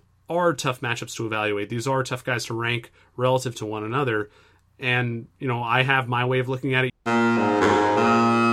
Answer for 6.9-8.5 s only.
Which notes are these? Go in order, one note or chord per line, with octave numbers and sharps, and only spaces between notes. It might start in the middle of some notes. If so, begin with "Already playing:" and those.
A#2
G#2
F#2
G#2
A#2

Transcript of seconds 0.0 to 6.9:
are tough matchups to evaluate. These are tough guys to rank relative to one another. And, you know, I have my way of looking at it.